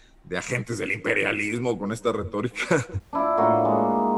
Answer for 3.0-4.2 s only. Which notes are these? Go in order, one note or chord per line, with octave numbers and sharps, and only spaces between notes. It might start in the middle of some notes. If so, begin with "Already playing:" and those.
D4 E4 F4
A2 A#3 F4 F#4
G#3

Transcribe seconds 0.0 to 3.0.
de agentes del imperialismo con esta retórica